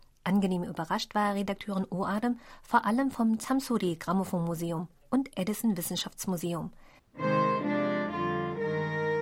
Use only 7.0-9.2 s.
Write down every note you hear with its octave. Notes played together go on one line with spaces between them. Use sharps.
C3 D#3 G#3 C5
C3 F3 G#3 D4
F2 D3 G3 F4
G2 D#3 G#3 A#4